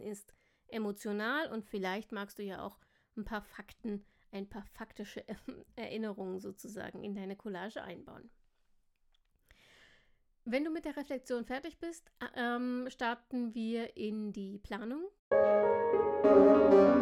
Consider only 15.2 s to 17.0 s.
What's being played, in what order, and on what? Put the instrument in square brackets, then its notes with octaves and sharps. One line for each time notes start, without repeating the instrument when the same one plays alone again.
[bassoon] G#3 [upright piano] C#5
[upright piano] A#4
G#4
[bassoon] G#3 [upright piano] C#4
[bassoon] G3
G#3
[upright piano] C#4
[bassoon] G3
[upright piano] B3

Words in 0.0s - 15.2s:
ist. Emotional und vielleicht magst du ja auch ein paar Fakten ein paar faktische Erinnerungen sozusagen in deine Collage einbauen. Wenn du mit der Reflexion fertig bist, ähm, starten wir in die Planung.